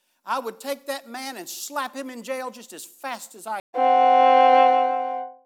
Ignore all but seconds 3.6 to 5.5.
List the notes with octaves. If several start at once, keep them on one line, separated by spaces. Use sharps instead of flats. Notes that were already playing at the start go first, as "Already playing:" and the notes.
C4 F#5